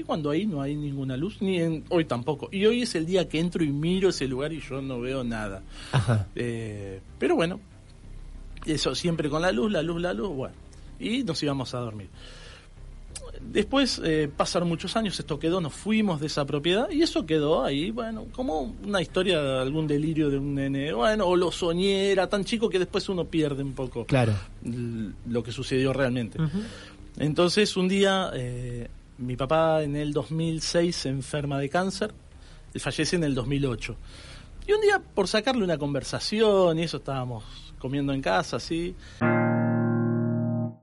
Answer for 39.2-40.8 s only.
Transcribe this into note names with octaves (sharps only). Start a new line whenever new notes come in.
A#2 D#3 F3 C#4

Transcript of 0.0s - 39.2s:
cuando ahí no hay ninguna luz, ni en, hoy tampoco. Y hoy es el día que entro y miro ese lugar y yo no veo nada. Ajá. Eh, pero bueno, eso siempre con la luz, la luz, la luz, bueno. Y nos íbamos a dormir. Después eh, pasaron muchos años, esto quedó, nos fuimos de esa propiedad y eso quedó ahí, bueno, como una historia de algún delirio de un nene, bueno, o lo soñé, era tan chico que después uno pierde un poco Claro. lo que sucedió realmente. Entonces un día eh, mi papá en el 2006 se enferma de cáncer, él fallece en el 2008. Y un día por sacarle una conversación y eso estábamos comiendo en casa, así,